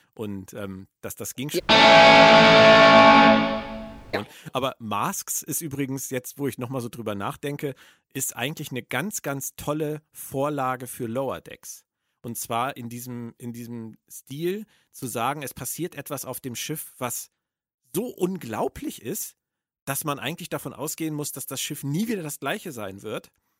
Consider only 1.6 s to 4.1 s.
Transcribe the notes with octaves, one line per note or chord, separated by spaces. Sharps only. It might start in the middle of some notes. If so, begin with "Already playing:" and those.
A3 C#4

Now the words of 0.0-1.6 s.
und ähm, das, das ging schon.